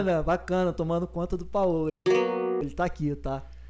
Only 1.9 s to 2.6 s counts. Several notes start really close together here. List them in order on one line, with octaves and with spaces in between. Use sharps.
F#3 A#3 B3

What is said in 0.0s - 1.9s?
Bacana, bacana, tomando conta do Paulo.